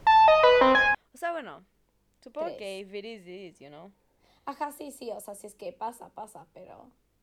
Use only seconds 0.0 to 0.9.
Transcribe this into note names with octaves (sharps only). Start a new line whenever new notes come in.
A5
D#5
B4
C4
G#5